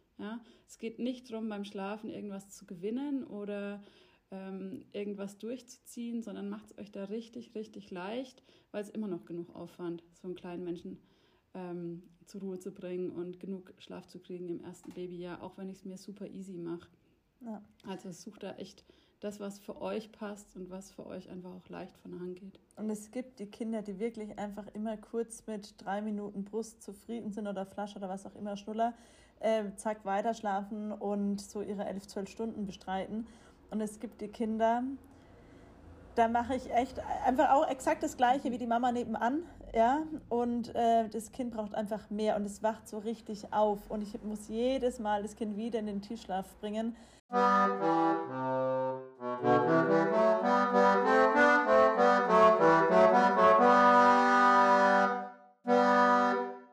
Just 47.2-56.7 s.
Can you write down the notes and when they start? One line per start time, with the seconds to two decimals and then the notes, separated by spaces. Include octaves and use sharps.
47.32 G3 B3
47.79 E3 G3
48.25 C3
49.18 B2
49.40 B2 D3
49.64 C3 E3
49.87 E3 G3
50.10 F#3 A3
50.42 G3 B3
50.72 G3 B3
51.03 A3 C4
51.34 B3 D4
51.65 A3 C4
51.96 G3 B3
52.27 F#3 A3
52.58 E3 G3
52.89 F#3 A3
53.12 G3 B3
53.35 F#3 A3
53.58 G3 B3
55.67 G3 B3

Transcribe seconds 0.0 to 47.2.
Ja? Es geht nicht darum, beim Schlafen irgendwas zu gewinnen oder ähm, irgendwas durchzuziehen, sondern macht es euch da richtig, richtig leicht, weil es immer noch genug Aufwand, so einen kleinen Menschen ähm, zur Ruhe zu bringen und genug Schlaf zu kriegen im ersten Babyjahr, auch wenn ich es mir super easy mache. Ja. Also sucht da echt das, was für euch passt und was für euch einfach auch leicht von der Hand geht. Und es gibt die Kinder, die wirklich einfach immer kurz mit drei Minuten Brust zufrieden sind oder Flasche oder was auch immer, Schnuller, äh, zack, weiter schlafen und so ihre elf, zwölf Stunden bestreiten. Und es gibt die Kinder, da mache ich echt einfach auch exakt das Gleiche wie die Mama nebenan, ja. Und äh, das Kind braucht einfach mehr und es wacht so richtig auf. Und ich muss jedes Mal das Kind wieder in den Tischschlaf bringen